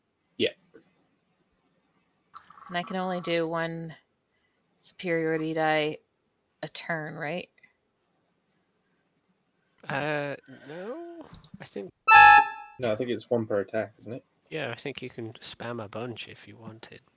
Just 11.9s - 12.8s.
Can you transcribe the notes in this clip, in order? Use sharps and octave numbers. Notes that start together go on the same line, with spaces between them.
G#5 A5 E6